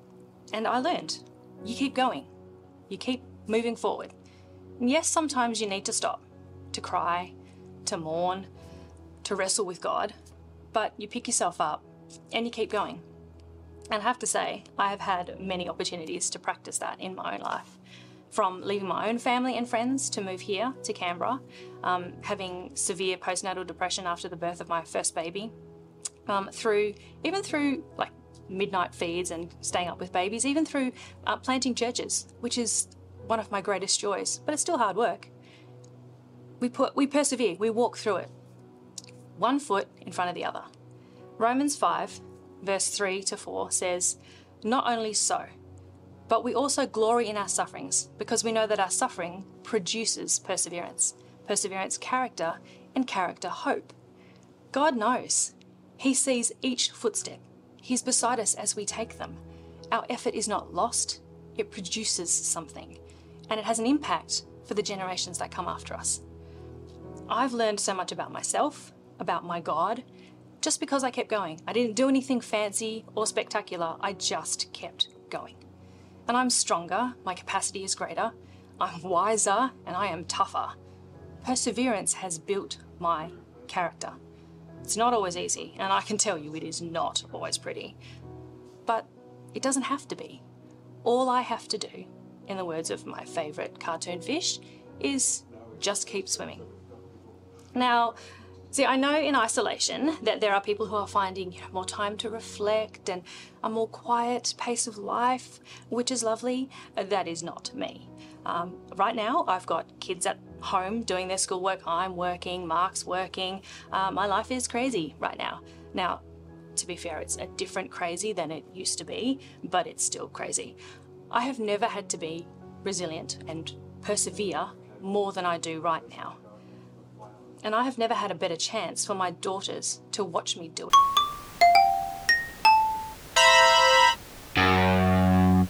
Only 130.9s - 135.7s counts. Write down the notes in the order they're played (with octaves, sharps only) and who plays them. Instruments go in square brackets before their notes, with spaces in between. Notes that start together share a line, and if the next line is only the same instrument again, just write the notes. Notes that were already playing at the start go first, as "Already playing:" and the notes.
[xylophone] C#6
D6
F5
G5
A#6
A5
[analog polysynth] C5 E5 A#5 B5
[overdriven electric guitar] F#2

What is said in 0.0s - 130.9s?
And I learned you keep going, you keep moving forward. And yes, sometimes you need to stop, to cry, to mourn, to wrestle with God, but you pick yourself up and you keep going. And I have to say, I have had many opportunities to practice that in my own life. From leaving my own family and friends to move here to Canberra, um, having severe postnatal depression after the birth of my first baby, um, through even through like midnight feeds and staying up with babies, even through uh, planting churches, which is one of my greatest joys, but it's still hard work. We put we persevere, we walk through it, one foot in front of the other. Romans 5, verse 3 to 4 says, Not only so, but we also glory in our sufferings, because we know that our suffering produces perseverance, perseverance, character, and character, hope. God knows. He sees each footstep. He's beside us as we take them. Our effort is not lost, it produces something, and it has an impact for the generations that come after us. I've learned so much about myself, about my God, just because I kept going. I didn't do anything fancy or spectacular, I just kept going and I'm stronger, my capacity is greater, I'm wiser, and I am tougher. Perseverance has built my character. It's not always easy, and I can tell you it is not always pretty. But it doesn't have to be. All I have to do, in the words of my favourite cartoon fish, is just keep swimming. Now, See, I know in isolation that there are people who are finding you know, more time to reflect and a more quiet pace of life, which is lovely. That is not me. Um, right now, I've got kids at home doing their schoolwork. I'm working, Mark's working. Uh, my life is crazy right now. Now, to be fair, it's a different crazy than it used to be, but it's still crazy. I have never had to be resilient and persevere more than I do right now and I have never had a better chance for my daughters to watch me do